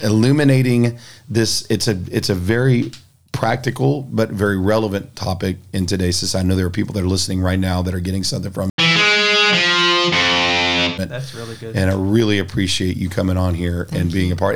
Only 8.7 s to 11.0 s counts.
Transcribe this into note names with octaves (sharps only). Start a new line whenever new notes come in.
E3
G#3
F3
F2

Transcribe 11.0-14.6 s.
it. That's really good. And I really appreciate you coming on here and being a part.